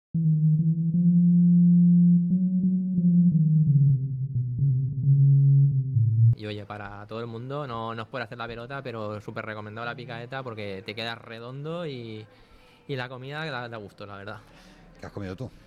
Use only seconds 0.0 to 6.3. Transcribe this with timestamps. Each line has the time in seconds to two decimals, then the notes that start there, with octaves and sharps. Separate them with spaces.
0.14 E3
0.24 D#3
0.59 E3
0.94 F3
2.30 F#3
2.63 F#3
2.98 F3
3.32 D#3
3.67 C#3
3.90 C3
4.35 B2
4.59 C#3
4.69 C3
4.92 C3
5.03 C#3
5.71 C3
5.95 A2
6.17 A#2